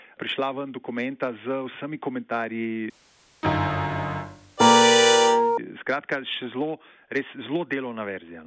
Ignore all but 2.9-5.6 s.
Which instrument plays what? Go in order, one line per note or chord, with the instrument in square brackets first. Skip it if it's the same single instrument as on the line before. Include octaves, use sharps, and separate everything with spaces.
[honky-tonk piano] G1 F#2 D#4
[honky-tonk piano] A#2 A#3 [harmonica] G4 B4 D5 [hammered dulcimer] A#4 D6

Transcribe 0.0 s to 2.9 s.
prišla ven dokumenta z vsemi komentarji.